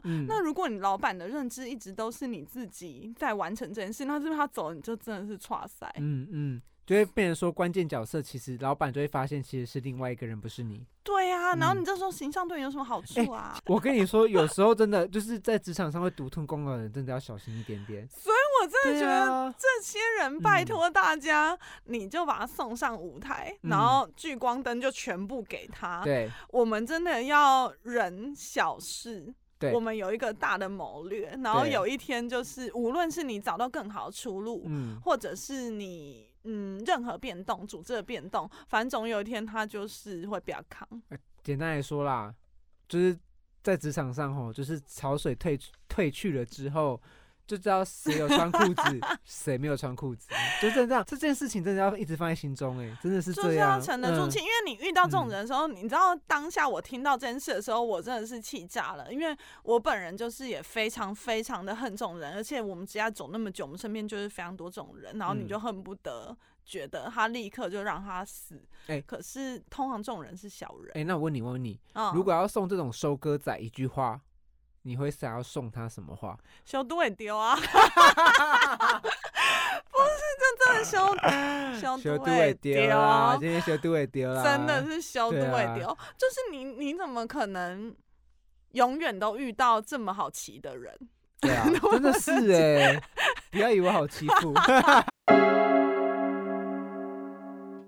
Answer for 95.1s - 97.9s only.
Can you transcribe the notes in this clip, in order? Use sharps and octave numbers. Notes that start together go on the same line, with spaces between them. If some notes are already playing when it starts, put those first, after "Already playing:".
G3 C#4 G#4 E5 F5